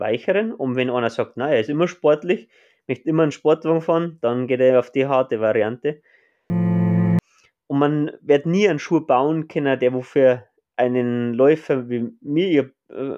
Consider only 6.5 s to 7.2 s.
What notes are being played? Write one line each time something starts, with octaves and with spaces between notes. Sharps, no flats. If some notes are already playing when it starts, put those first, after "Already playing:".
Already playing: A2 F3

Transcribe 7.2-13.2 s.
Und man wird nie einen Schuh bauen können, der wofür einen Läufer wie mir, äh,